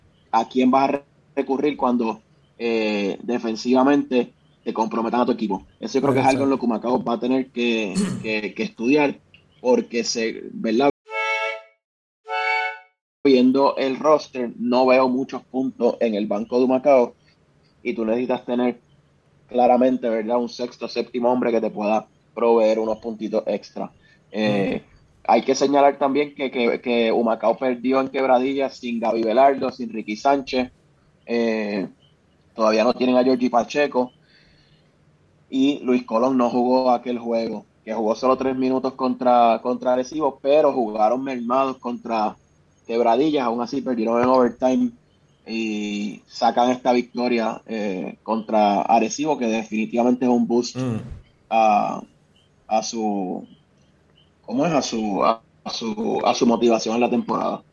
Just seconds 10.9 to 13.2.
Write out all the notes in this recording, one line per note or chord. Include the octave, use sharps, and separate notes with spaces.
A4 C#5 E5
A4 C#5 F#5 A5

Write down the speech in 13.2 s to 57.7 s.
viendo el roster, no veo muchos puntos en el banco de Macao y tú necesitas tener claramente, ¿verdad? Un sexto, séptimo hombre que te pueda proveer unos puntitos extra. Eh, hay que señalar también que, que, Humacao perdió en quebradillas sin Gaby Velardo, sin Ricky Sánchez. Eh, todavía no tienen a Georgie Pacheco. Y Luis Colón no jugó aquel juego, que jugó solo tres minutos contra, contra Arecibo, pero jugaron mermados contra quebradillas. Aún así perdieron en overtime y sacan esta victoria eh, contra Arecibo, que definitivamente es un boost mm. a, a su cómo es a su, a, su, a su motivación en la temporada.